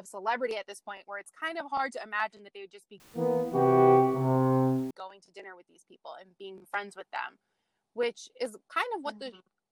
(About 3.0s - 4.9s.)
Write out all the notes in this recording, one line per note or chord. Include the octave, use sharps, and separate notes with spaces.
E3 A#3 B3
C3 E3 F#4 G4
C3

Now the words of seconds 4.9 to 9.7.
going to dinner with these people and being friends with them, which is kind of what the Mhm.